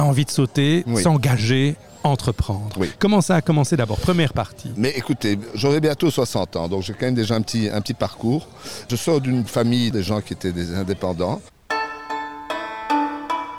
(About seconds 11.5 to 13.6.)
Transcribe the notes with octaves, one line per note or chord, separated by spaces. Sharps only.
D3 A4
D3 A4
A3 E4
E3 D4
E3 E4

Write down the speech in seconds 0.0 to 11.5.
a envie de sauter, s'engager, entreprendre. Comment ça a commencé d'abord Première partie? Mais écoutez, j'aurai bientôt 60 ans, donc j'ai quand même déjà un petit, un petit parcours. Je sors d'une famille de gens qui étaient des indépendants.